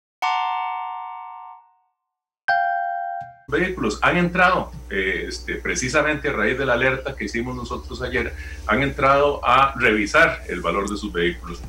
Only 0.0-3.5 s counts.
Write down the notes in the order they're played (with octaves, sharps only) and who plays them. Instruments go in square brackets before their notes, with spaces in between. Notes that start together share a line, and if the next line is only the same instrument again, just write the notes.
[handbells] F#5 A5 A#5 C6 D6
[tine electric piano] F5 G5 G6